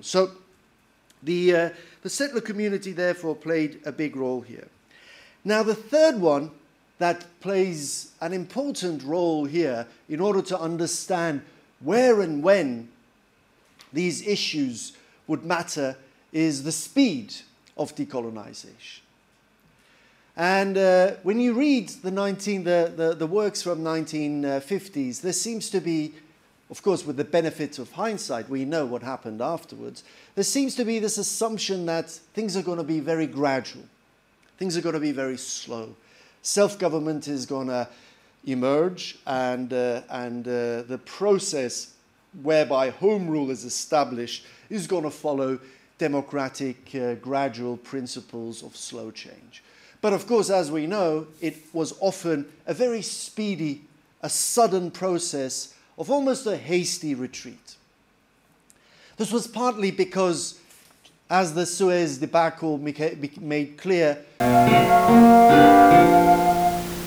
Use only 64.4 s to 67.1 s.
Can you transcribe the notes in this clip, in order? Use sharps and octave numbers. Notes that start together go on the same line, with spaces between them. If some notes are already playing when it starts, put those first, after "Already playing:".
Already playing: B2 G#3 F5
F#3 A3
A#3 F5 F#5
D4 G4 B4
F3